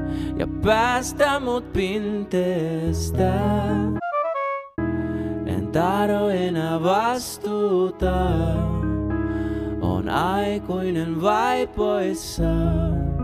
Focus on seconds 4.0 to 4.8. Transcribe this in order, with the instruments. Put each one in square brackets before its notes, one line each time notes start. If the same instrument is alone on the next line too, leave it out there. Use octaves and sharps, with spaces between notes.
[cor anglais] F5
D5
E5
C#5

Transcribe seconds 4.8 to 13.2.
En tahdo enää vastuuta. On aikuinen vai poissa.